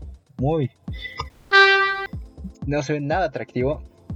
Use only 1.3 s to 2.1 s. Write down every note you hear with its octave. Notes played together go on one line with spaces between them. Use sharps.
G4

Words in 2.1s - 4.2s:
no se ve nada atractivo